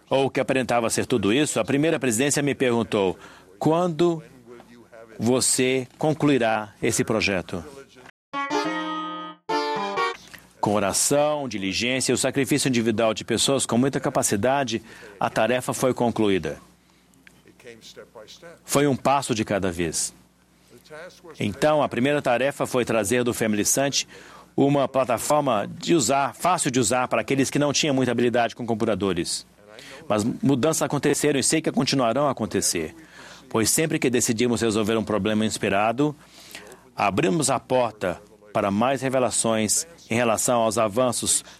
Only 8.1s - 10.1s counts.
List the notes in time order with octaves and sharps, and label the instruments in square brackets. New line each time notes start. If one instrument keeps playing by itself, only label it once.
[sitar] C#4
D4 F4 G#4
F3 D#4
D4 F4 A4
G3
F#4 G4 A#4